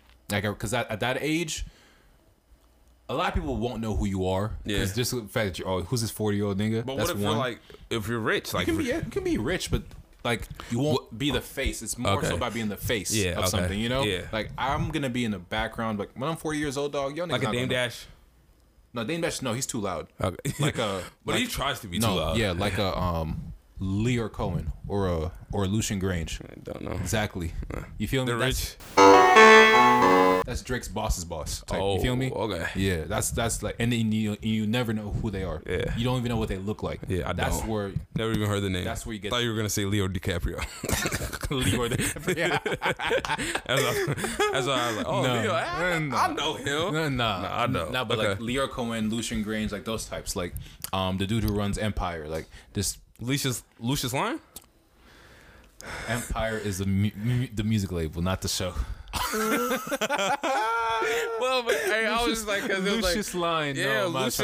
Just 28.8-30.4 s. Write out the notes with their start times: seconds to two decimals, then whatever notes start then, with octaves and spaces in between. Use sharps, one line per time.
28.97 G2
29.13 F#4
29.36 A3
29.73 B2
30.01 F#2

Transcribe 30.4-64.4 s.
That's Drake's boss's boss. Type. Oh, you feel me? okay. Yeah, that's that's like, and then you you never know who they are. Yeah. You don't even know what they look like. Yeah, I That's don't. where Never even heard the name. That's where you get- Thought you were gonna say Leo DiCaprio. Leo. yeah. That's why, that's why I was like, oh, No. Leo, I, No. I know him. No, nah, Nah, I know. Nah, but Okay. like Leo Cohen, Lucian Grainge, like those types, like um the dude who runs Empire, like this Lucius Lucious Lyon. Empire is the mu- mu- the music label, not the show. Well, but hey, I was just like, cause it was Lucius like, no, yeah, Lucius